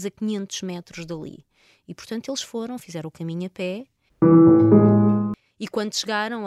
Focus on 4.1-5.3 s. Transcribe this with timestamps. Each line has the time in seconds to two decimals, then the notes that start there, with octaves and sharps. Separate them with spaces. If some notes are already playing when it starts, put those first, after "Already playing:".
4.22 E3
4.47 A2
4.72 G#3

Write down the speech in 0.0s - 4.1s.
a 500 metros dali. E, portanto, eles foram, fizeram o caminho a pé,